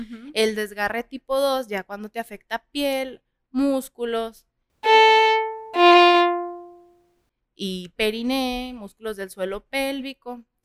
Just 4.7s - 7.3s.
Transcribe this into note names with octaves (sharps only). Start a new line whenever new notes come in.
A4
F4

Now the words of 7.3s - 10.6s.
y perine, músculos del suelo pélvico.